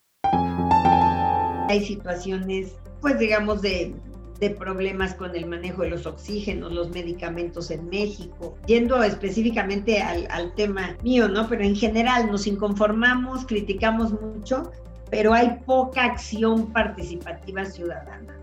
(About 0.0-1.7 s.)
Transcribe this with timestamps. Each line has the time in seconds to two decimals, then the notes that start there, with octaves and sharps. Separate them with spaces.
0.24 G5
0.33 F2 G#5
0.58 F2
0.71 A5
0.85 F2 G5
0.92 G#5
1.01 A5